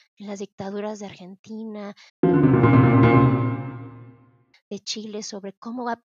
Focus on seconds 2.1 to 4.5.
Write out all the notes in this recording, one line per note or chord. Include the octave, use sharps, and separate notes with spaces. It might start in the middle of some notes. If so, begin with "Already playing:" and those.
F3
D3
C3
A#2
A#2
C3
A#2
C3
A#2
C3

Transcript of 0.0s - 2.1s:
en las dictaduras de Argentina,